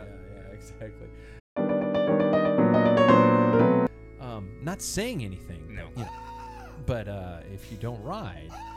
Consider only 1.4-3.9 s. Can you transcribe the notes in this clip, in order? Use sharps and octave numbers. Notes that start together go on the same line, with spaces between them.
D#3 G3 B3 D4 D5
D5
D5
D5
D#3 G3 B3 D4 C#5
D5
D#5
D5
A#2 F#3 B3 D4
D#5
D5
C#5
A#2 F#3 B3 D4 C5
A#4
B2 F#3 A3 C4 B4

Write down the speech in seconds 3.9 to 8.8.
Um, not saying anything. No. but, you know, but uh, if you don't ride,